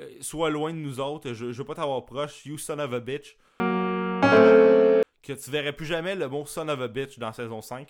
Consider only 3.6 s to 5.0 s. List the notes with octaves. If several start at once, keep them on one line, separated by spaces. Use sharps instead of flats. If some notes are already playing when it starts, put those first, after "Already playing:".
Already playing: F#3 A#3
C#4
A3 C4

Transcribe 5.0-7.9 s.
Que tu verrais plus jamais le mot son of a bitch dans saison 5.